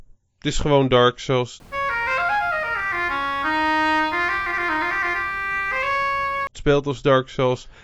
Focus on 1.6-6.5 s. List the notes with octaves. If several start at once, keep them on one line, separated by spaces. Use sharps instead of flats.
C#5
A#4
C5
F5
G#5
F5
D#5
A#4
G4
F4
C#4
D#4
F4
G4
F4
G4
F4
D#4
F4
G4
F4
G4
C5
C#5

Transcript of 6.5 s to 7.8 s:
Het speelt als Dark Souls.